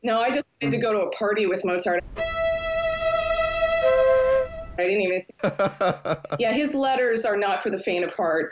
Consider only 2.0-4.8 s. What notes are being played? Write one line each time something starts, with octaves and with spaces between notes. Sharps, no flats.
E5
C5